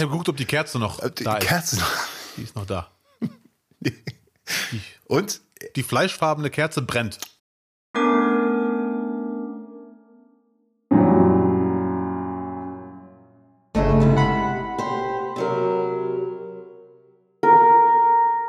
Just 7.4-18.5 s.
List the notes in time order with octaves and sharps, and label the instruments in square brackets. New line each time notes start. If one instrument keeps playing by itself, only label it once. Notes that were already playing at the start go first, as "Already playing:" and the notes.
[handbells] A3 B3 C#4 D4 A#4 D6
[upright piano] F#2 A#2 E3 F#3 G3
[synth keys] G1 C#3 [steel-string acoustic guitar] A3 D#5 E5
[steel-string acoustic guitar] G#2 C3 E4
[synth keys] F#5 B5
[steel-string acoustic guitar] G4 C5
C3 F#3 A#4
[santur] A#4